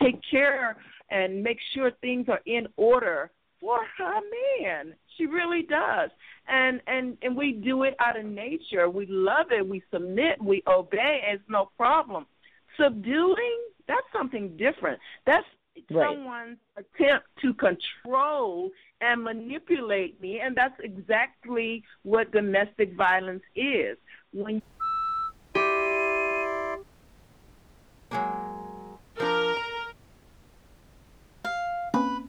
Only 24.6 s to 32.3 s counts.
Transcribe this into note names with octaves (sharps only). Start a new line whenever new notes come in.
E6
E4 G4 D5 C6 D#7
F#3 G#3 A#3
F3 D4 A#4
A#5
F5
A#3 C4 C#4 B4